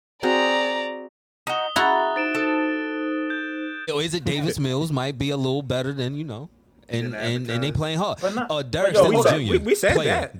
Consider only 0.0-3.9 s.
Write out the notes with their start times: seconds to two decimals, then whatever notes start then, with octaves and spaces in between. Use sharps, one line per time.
0.23 C4 F#4 G#4 D5 A#5
1.47 D#4 F#4 D#6 G7
1.76 E4 F#4 G#4 E5 A#5 F#6 A6
2.16 D#4 C5 A6 D7 E7
2.35 A4
3.30 G6